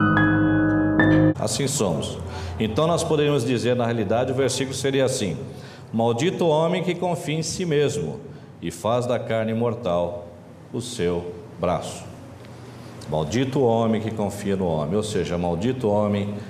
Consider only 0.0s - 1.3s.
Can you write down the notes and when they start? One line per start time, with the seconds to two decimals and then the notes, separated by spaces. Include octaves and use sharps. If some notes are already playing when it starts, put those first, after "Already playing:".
Already playing: A1 G#2 D#3 G#3 D#6 E6 F#6
0.17 G#6
0.98 G#1 G#2 D#3 A6